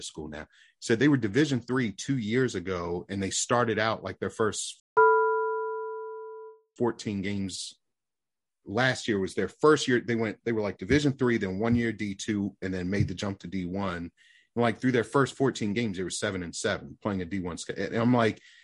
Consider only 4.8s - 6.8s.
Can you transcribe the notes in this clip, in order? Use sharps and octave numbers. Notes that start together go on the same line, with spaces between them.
A4 B5 F6